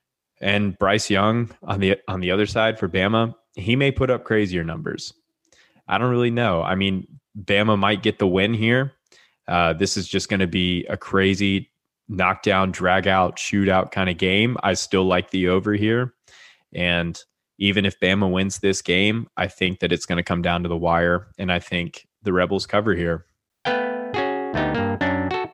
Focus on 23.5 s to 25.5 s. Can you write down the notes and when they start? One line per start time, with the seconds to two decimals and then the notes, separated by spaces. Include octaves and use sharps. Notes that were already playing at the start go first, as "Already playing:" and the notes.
23.65 A3 B3 B4 F5 G5
24.14 C#4 F#4 G#4
24.54 D2 A3 B3 D#4 G4
24.75 G2 A#3
25.01 F#2 C#4 D4
25.31 F#4 A4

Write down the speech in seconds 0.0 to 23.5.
And Bryce Young on the on the other side for Bama, he may put up crazier numbers. I don't really know. I mean, Bama might get the win here. Uh, this is just going to be a crazy knockdown, drag out, shootout kind of game. I still like the over here. And even if Bama wins this game, I think that it's going to come down to the wire. And I think the Rebels cover here.